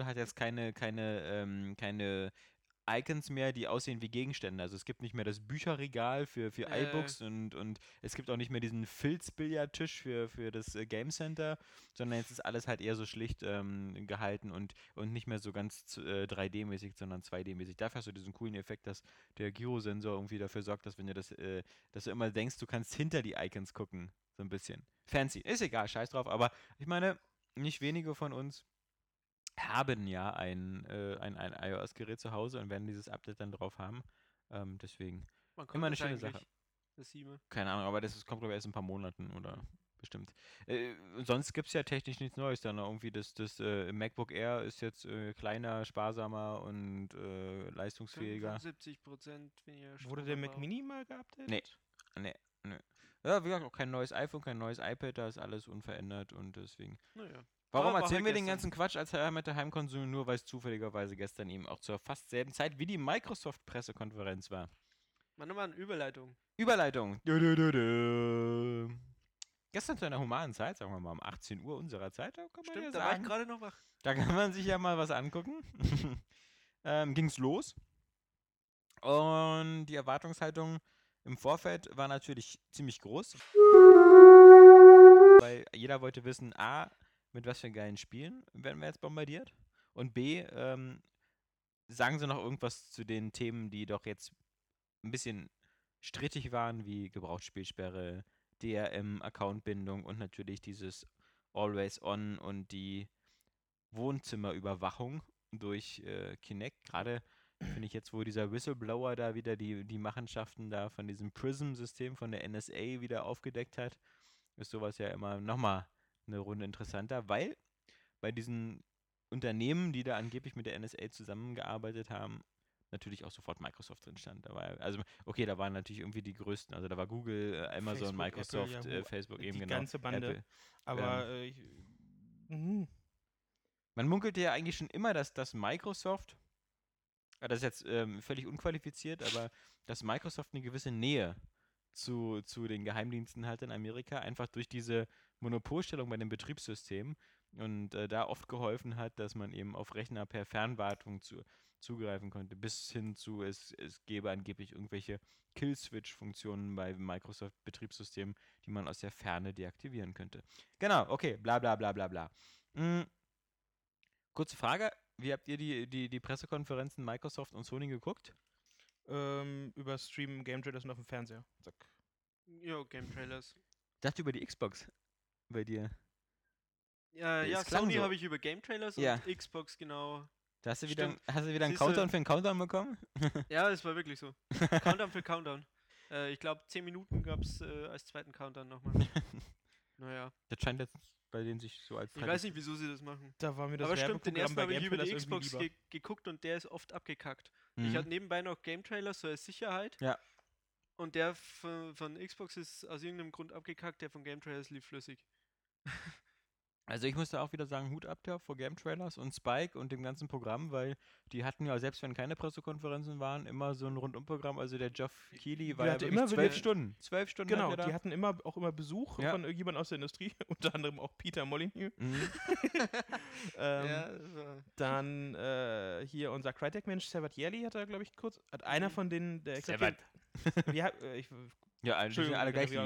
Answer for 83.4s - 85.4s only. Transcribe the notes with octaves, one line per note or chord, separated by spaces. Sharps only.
G#4
F#4
F4
F#4
G4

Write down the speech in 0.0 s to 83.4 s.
hat jetzt keine, keine, ähm, keine Icons mehr, die aussehen wie Gegenstände. Also es gibt nicht mehr das Bücherregal für, für Äh. iBooks und, und es gibt auch nicht mehr diesen Filz-Billardtisch für, für das äh, Game Center, sondern jetzt ist alles halt eher so schlicht ähm, gehalten und, und nicht mehr so ganz äh, 3D-mäßig, sondern 2D-mäßig. Dafür hast du diesen coolen Effekt, dass der Gyrosensor irgendwie dafür sorgt, dass wenn du das, äh, dass du immer denkst, du kannst hinter die Icons gucken. So ein bisschen. Fancy. Ist egal, scheiß drauf. Aber ich meine, nicht wenige von uns haben ja ein, äh, ein, ein iOS-Gerät zu Hause und werden dieses Update dann drauf haben. Ähm, deswegen, Man Immer eine schöne Sache. Das 7. keine Ahnung, aber das ist, kommt glaube ich erst in ein paar Monaten oder bestimmt. Äh, sonst gibt es ja technisch nichts Neues. Dann irgendwie das, das äh, MacBook Air ist jetzt äh, kleiner, sparsamer und äh, leistungsfähiger. 70 Prozent weniger Wurde der Mac. Mini mal geupdatet? Nee. Nee, nee. Ja, wie gesagt, auch kein neues iPhone, kein neues iPad, da ist alles unverändert und deswegen. Naja. Warum war erzählen halt wir den gestern. ganzen Quatsch als Herr mit der Heimkonsum, nur weil es zufälligerweise gestern eben auch zur fast selben Zeit wie die Microsoft-Pressekonferenz war? Mann, Mann, Überleitung. Überleitung. Dö, dö, dö. Gestern zu einer humanen Zeit, sagen wir mal um 18 Uhr unserer Zeit, da kann man Stimmt, ja da war ich sagen, gerade noch wach. da kann man sich ja mal was angucken. ähm, ging's los. Und die Erwartungshaltung im Vorfeld war natürlich ziemlich groß,